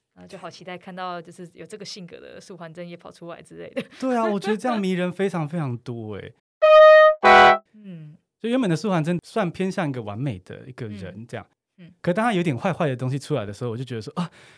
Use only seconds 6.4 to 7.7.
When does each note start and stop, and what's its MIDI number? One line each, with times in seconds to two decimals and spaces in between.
6.63 7.08 75
7.24 7.50 56
7.24 7.50 66
7.24 7.50 71
7.24 7.50 76
7.24 7.50 78
7.24 7.50 79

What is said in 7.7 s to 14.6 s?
嗯，就原本的素还真算偏向一个完美的一个人这样。嗯。可当他有点坏坏的东西出来的时候，我就觉得说啊，